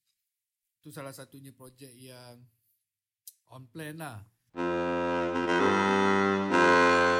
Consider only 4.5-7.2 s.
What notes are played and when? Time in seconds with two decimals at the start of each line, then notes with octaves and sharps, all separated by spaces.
4.57 F2
5.34 F2
5.47 F2
5.60 G2
6.51 F2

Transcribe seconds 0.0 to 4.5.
Tu salah satunya projek yang on plan lah.